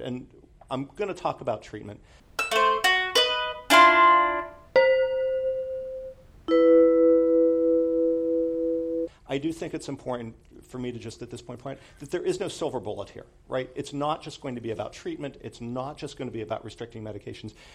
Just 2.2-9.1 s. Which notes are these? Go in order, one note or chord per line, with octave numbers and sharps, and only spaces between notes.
E6
A3 C5
F#4
B4 D#5
D4 E4 F4 C6
C5
E4 B4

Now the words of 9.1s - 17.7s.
I do think it's important for me to just at this point point that there is no silver bullet here, right? It's not just going to be about treatment. It's not just going to be about restricting medications.